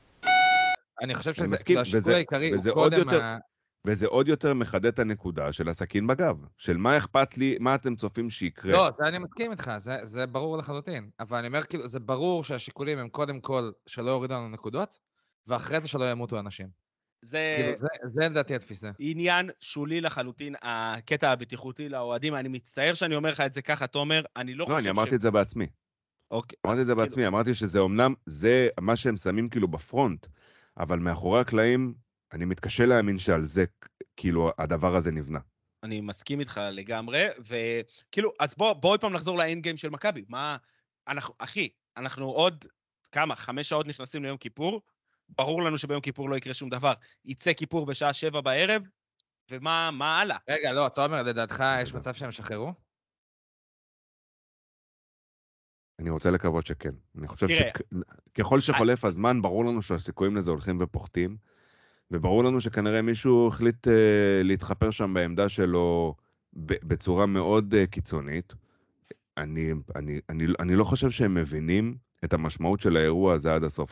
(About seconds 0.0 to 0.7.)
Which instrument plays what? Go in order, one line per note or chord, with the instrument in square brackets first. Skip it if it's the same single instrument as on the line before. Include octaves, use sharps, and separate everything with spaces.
[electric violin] F#5